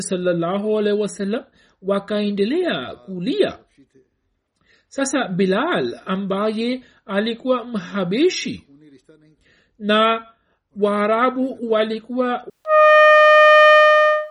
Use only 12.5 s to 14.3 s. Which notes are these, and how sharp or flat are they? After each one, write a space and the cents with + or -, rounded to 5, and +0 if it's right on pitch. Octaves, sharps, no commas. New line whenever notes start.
D#5 -35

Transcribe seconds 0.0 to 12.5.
salallahu alaihi wasallam wakaendelea kulia. Sasa bilal ambaye alikuwa mhabishi na waarabu walikuwa